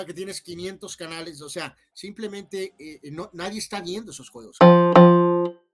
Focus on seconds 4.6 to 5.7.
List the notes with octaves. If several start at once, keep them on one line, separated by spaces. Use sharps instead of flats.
F3
F3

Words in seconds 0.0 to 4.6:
que tienes 500 canales, o sea, simplemente eh, eh, no, nadie está viendo esos juegos,